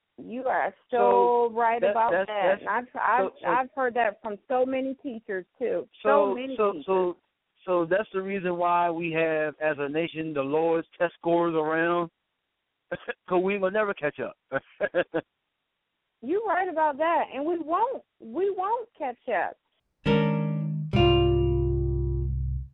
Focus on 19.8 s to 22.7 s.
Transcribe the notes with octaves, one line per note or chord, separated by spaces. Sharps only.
D#3 G#3 C#4 D4 A#4
C2 G#2 C3 G3 F4